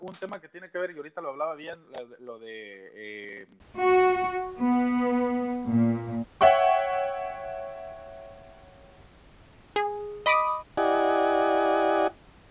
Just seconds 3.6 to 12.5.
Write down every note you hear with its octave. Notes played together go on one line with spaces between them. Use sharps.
F#4
B3
A#2
C#5 E5 F#5 G5 C#6
G#4
D#5 B5 D6 D#6
E4 G4 D5 D#5 F#5 G#5